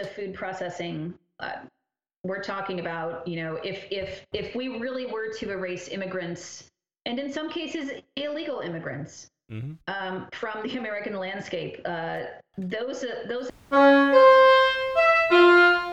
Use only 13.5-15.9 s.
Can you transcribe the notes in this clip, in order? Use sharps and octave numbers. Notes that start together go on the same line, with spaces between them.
C#4
C5
E5
F4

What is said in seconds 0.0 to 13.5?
of food processing. Uh, we're talking about you know if if if we really were to erase immigrants and in some cases illegal immigrants mm-hmm. um, from the American landscape, uh, those uh, those